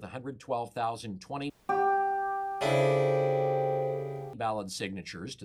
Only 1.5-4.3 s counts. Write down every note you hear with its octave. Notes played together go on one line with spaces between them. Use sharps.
G4
C#3 D4 E4 A4 C5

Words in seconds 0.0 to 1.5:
112,020